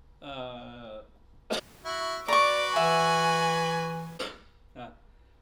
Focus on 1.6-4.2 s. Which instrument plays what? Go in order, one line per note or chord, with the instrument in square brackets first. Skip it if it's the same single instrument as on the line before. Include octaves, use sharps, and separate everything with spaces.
[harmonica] E4 F#4
[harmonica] F#4 B4 [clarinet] D5 [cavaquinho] A#5 C#6 [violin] D6
[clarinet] E3 [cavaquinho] E5 F#5 [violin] G#5